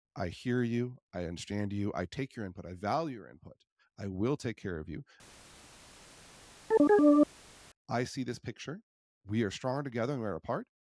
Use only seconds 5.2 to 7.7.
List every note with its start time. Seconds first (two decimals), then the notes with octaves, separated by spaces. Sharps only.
6.70 A4
6.80 D4
6.89 G#4
6.99 D4